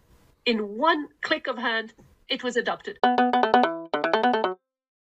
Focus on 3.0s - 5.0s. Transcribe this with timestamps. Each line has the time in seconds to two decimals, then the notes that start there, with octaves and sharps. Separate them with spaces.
3.03 B3
3.18 B3
3.33 B3
3.43 A3
3.54 B3
3.63 E3
3.94 D3
4.04 E3
4.13 A3
4.23 B3
4.33 A3
4.44 F#3